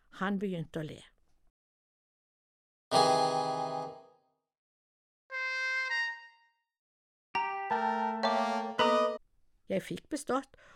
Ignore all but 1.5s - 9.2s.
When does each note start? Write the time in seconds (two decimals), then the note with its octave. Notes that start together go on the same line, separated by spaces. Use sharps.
2.92 C3 D#3 E3 G#4
5.32 C5
5.90 A#5
7.35 G4 A#5
7.71 A3 A#4 G5 A5
8.23 A#3 C#5 E5 G5 A5 D6
8.79 A#3 B3 A4 B4 D#5 A#5 D6 D#6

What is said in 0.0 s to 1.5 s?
han begynte å le.